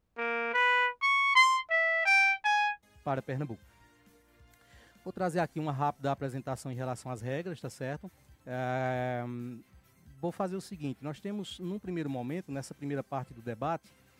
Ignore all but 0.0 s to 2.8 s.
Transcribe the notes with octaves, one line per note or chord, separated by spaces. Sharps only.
A#3
B4
C#6
C6
E5
G5
G#5